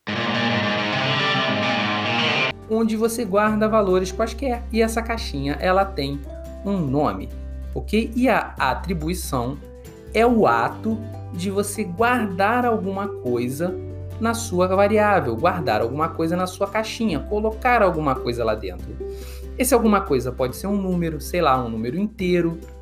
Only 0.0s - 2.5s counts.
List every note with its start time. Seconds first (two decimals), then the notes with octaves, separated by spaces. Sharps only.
0.08 G#2
0.16 A#2
0.26 G#2
0.34 A#2
0.50 G#2
0.63 G#2
0.78 G#2
0.92 C3
1.05 D3
1.19 G3
1.34 C3
1.48 G#2
1.62 A#2
1.77 G#2
2.05 A#2
2.18 D#3
2.28 D3
2.35 C3